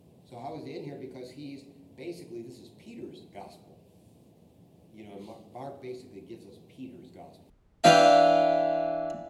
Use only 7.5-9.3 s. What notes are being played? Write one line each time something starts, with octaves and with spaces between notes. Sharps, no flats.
E3 D4 F5 G5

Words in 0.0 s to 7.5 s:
So how is he in here? Because he's basically this is Peter's gospel. You know, Mark basically gives us Peter's gospel.